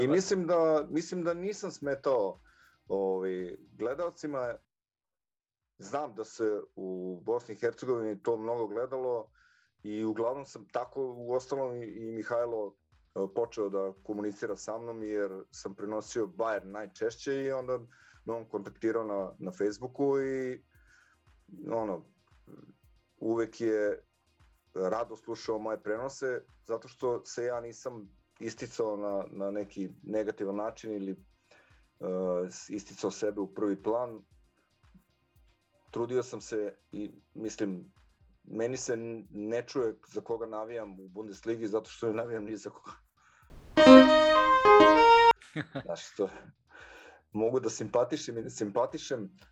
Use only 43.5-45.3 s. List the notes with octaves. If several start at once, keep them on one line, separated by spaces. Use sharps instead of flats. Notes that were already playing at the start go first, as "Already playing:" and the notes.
D#4 D#5
C4
D#4
D#5
C5
G#4
D#4
A#4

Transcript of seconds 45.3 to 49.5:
Znaš, to, mogu da simpatišem i da simpatišem,